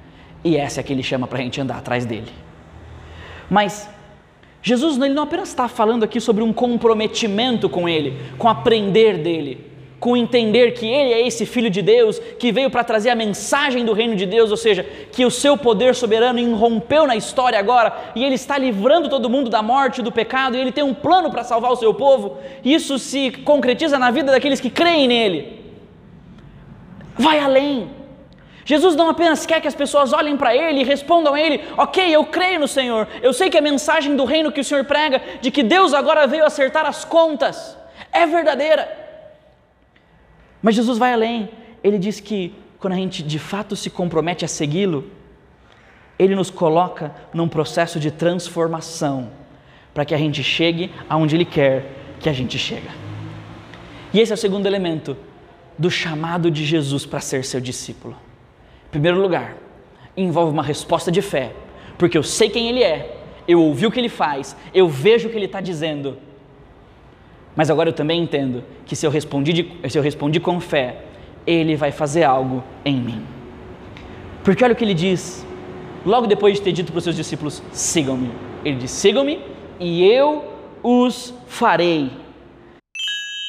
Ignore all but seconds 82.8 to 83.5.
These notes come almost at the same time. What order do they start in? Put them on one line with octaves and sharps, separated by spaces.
E7 G7 F#7 G#6